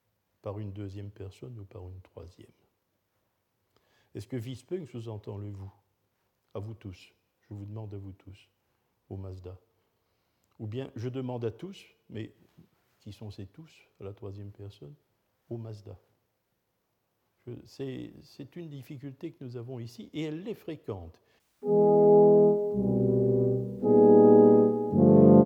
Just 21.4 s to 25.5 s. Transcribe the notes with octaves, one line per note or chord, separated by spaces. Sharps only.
E3 G#3 B3 E4 G#4
C2 B2 G3
A#2 G3 B3 D#4 G#4
G2 D3 F3 A3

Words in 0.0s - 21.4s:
par une deuxième personne ou par une troisième. Est-ce que Wispunk sous-entend le vous? À vous tous. Je vous demande à vous tous, au Mazda. Ou bien je demande à tous, mais qui sont ces tous, à la troisième personne Au Mazda. C'est une difficulté que nous avons ici et elle est fréquente.